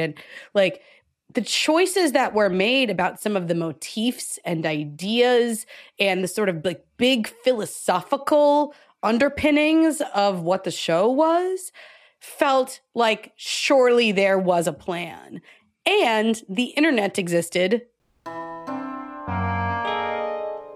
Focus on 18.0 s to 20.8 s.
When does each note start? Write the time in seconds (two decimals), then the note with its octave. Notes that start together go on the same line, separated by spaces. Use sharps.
18.26 E3
18.67 C4 D4
19.28 F#2 A#3
19.85 G#4 A4 D#5